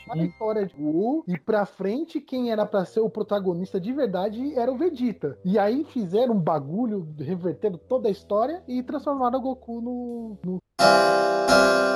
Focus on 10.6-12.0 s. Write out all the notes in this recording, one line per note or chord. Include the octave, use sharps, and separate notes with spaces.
E3 G3 C4 F4
E3 G3 C4 F4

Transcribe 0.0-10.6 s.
pra ser a história de Goku e pra frente quem era pra ser o protagonista de verdade era o Vegeta. E aí fizeram um bagulho, reverteram toda a história e transformaram o Goku no, no